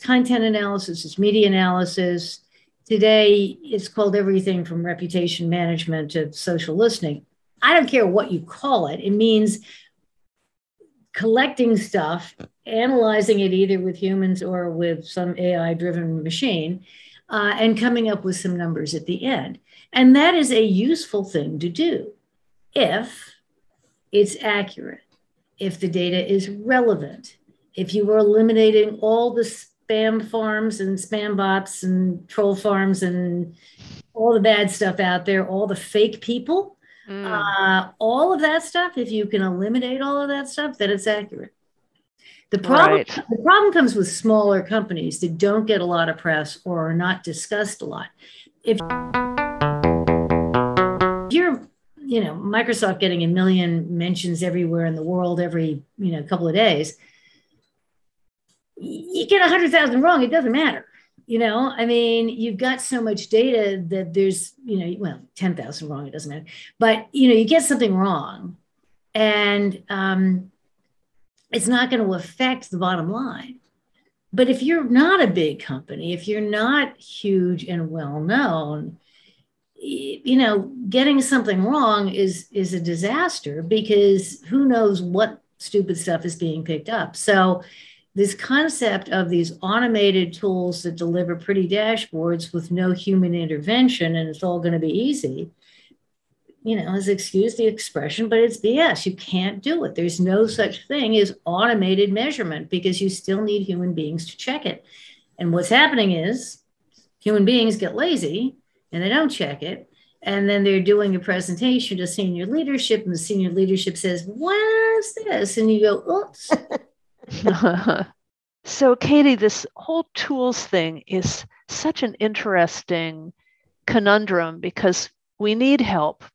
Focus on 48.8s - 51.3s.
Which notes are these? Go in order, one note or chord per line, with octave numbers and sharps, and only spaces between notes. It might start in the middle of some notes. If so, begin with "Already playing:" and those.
Already playing: E3
B3
B3
D4
D3
E2
E2
E2
B2
F#3
F#3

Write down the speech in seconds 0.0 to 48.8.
content analysis, it's media analysis. Today, it's called everything from reputation management to social listening. I don't care what you call it. It means collecting stuff, analyzing it either with humans or with some AI driven machine, uh, and coming up with some numbers at the end. And that is a useful thing to do if it's accurate, if the data is relevant, if you are eliminating all the spam farms and spam bots and troll farms and all the bad stuff out there, all the fake people Mm. Uh, all of that stuff, if you can eliminate all of that stuff, then it's accurate. The problem, right. the problem comes with smaller companies that don't get a lot of press or are not discussed a lot. If